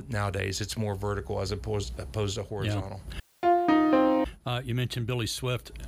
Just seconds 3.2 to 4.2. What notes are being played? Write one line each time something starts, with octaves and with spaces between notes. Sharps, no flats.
F4
D#4
C4